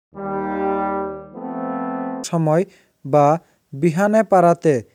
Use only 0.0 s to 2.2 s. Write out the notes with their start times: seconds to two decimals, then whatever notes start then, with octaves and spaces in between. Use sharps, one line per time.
0.14 D#2 G3
1.33 F3 A3 B3 C4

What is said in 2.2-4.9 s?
সময় বা বিহানে পাড়াতে